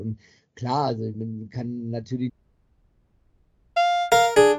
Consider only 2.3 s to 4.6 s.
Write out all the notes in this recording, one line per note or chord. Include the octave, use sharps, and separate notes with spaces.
F5
A#4 F5
D4 G#4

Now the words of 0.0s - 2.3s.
Und klar, also man kann natürlich